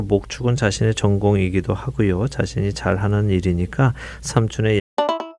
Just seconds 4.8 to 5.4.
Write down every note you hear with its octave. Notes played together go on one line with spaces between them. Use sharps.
D4
E4
E4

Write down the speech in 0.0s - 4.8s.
목축은 자신의 전공이기도 하고요. 자신이 잘하는 일이니까 삼촌의